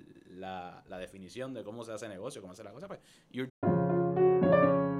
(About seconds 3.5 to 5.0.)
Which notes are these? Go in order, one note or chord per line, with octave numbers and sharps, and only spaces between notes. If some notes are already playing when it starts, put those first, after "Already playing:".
F2 C#3 F4
F4
F#4
F2 C#3 C#5
D5
C#4 C#5